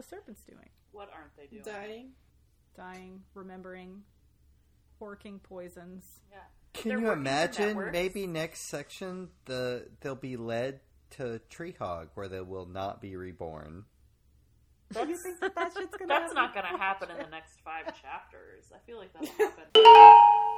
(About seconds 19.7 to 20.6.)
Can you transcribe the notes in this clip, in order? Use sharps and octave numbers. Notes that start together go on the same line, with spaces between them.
A4
A#5
G#5